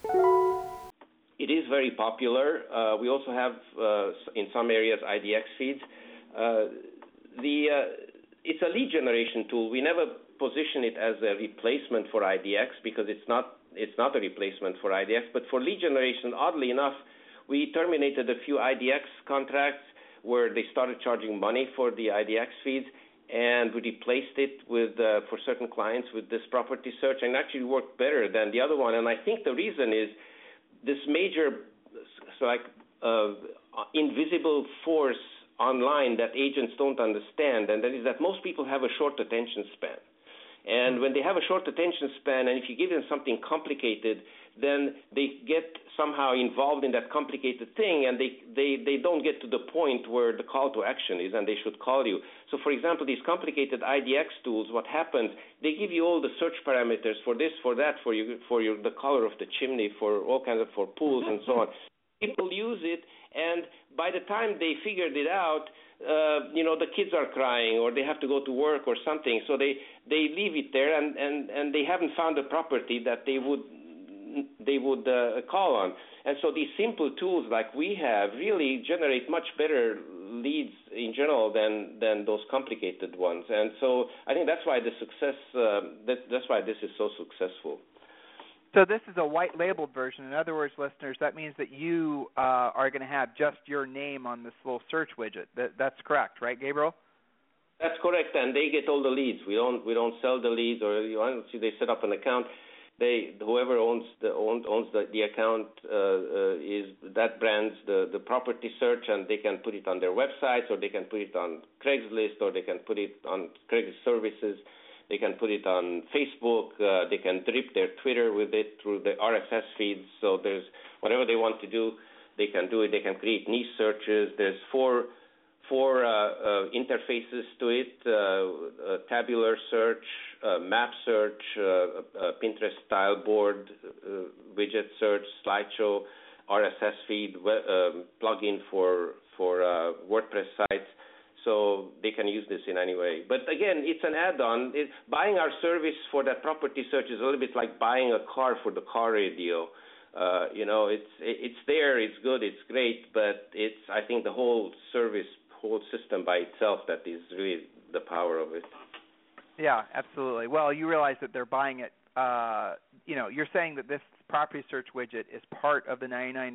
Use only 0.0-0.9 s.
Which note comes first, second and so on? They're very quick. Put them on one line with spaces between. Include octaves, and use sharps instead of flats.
A4 F#5 F#4 F5 B5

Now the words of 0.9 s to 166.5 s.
it is very popular. Uh, we also have uh, in some areas IDX feeds. Uh, the uh, it's a lead generation tool. We never position it as a replacement for IDX because it's not it's not a replacement for IDX. But for lead generation, oddly enough, we terminated a few IDX contracts where they started charging money for the IDX feeds, and we replaced it with uh, for certain clients with this property search, and actually worked better than the other one. And I think the reason is this major, so like uh, invisible force online that agents don't understand, and that is that most people have a short attention span. And when they have a short attention span, and if you give them something complicated, then they get somehow involved in that complicated thing, and they, they, they don't get to the point where the call to action is, and they should call you. So, for example, these complicated IDX tools, what happens? They give you all the search parameters for this, for that, for you, for your, the color of the chimney, for all kinds of for pools and so on. People use it, and by the time they figured it out, uh, you know the kids are crying or they have to go to work or something. So they they leave it there and and and they haven't found a property that they would they would uh, call on. And so these simple tools like we have really generate much better leads in general than than those complicated ones. And so i think that's why the success uh, that, that's why this is so successful so this is a white labeled version. In other words, listeners, that means that you uh, are going to have just your name on this little search widget. That, that's correct, right, Gabriel? That's correct, and they get all the leads. We don't we don't sell the leads, or you know, they set up an account. They whoever owns the owns, the, the account uh, uh, is that brands the the property search, and they can put it on their websites, or they can put it on Craigslist, or they can put it on Craigslist services. They can put it on Facebook. Uh, they can drip their Twitter with it through the RSS feeds. So there's whatever they want to do, they can do it. They can create niche searches. There's four four uh, uh, interfaces to it: uh, tabular search, map search, Pinterest style board, widget search, slideshow, RSS feed, um, plugin for for WordPress sites so they can use this in any way. But again, it's an add-on. It, buying our service for that property search is a little bit like buying a car for the car radio. Uh, you know, it's it's there, it's good, it's great, but it's I think the whole service whole system by itself that is really the power of it. Yeah, absolutely. Well, you realize that they're buying it. Uh, you know, you're saying that this property search widget is part of the ninety-nine